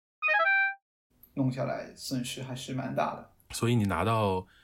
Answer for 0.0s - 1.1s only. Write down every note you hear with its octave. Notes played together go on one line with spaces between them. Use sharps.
D#6
D#5
G#5
E5
G5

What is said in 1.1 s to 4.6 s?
弄下来损失还是蛮大的，所以你拿到